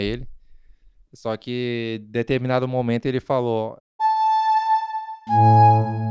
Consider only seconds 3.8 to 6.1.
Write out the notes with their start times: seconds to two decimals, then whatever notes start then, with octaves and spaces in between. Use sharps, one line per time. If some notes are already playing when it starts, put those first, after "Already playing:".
4.00 A5
5.29 A2 G#5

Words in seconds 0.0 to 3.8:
ele. Só que em determinado momento ele falou: